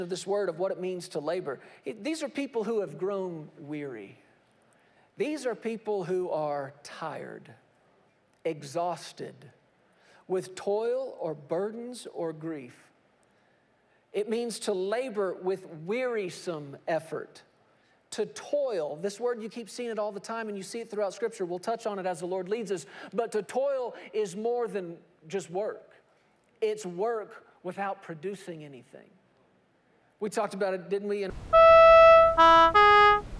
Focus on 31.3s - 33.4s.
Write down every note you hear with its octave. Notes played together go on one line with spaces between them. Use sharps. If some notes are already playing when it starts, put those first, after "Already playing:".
E5
E4
G#4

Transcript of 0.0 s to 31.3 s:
of this word of what it means to labor. These are people who have grown weary. These are people who are tired, exhausted, with toil or burdens or grief. It means to labor with wearisome effort, to toil. This word, you keep seeing it all the time and you see it throughout Scripture. We'll touch on it as the Lord leads us. But to toil is more than just work, it's work without producing anything. We talked about it, didn't we, in